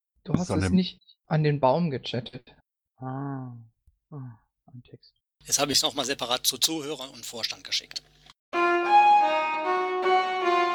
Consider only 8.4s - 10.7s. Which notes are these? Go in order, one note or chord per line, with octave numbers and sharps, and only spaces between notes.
F4
G#5
D#4
F#4
F#4
F4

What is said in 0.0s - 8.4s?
Du hast es nicht an den Baum gechattet. Ah, ah ein Text. Jetzt habe ich es nochmal separat zu Zuhörern und Vorstand geschickt.